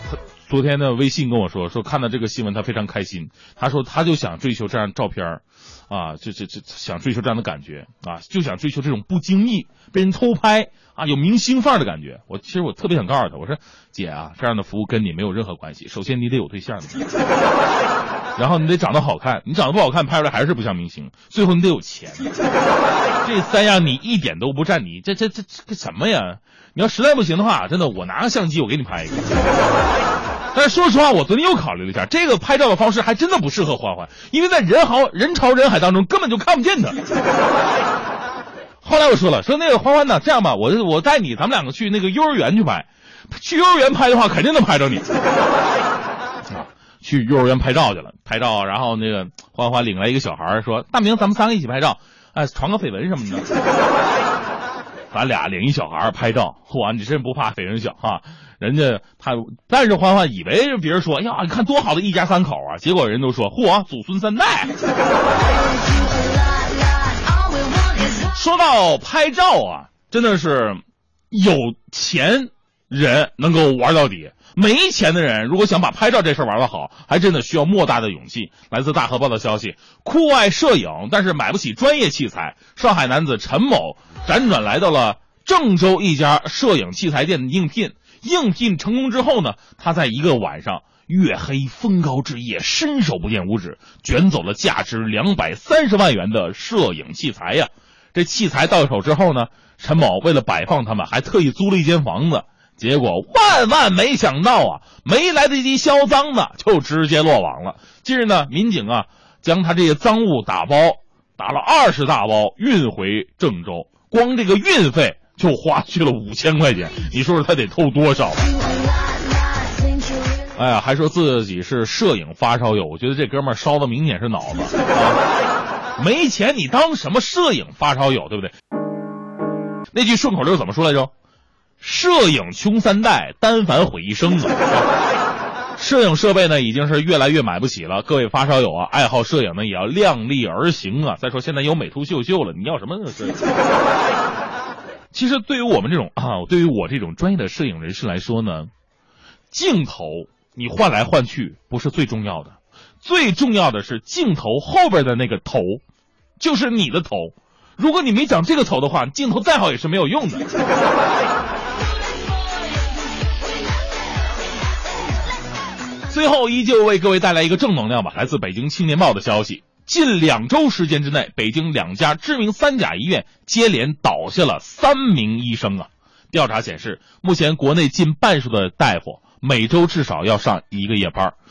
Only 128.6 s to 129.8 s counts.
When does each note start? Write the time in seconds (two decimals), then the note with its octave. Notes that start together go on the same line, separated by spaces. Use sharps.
128.72 D#3 G#3 D4
129.39 D#3 G#3 D4